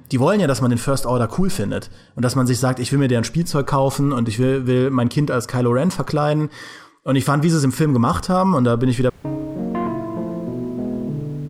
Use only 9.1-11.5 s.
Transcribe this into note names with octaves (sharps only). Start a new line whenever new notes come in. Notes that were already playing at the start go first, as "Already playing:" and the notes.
C#3 D#4
F#3 A#3
F4
A#2 E4
F3 A3
B2
G#3 B3
D3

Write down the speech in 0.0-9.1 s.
Die wollen ja, dass man den First Order cool findet und dass man sich sagt, ich will mir deren Spielzeug kaufen und ich will, will mein Kind als Kylo Ren verkleiden. Und ich fand, wie sie es im Film gemacht haben, und da bin ich wieder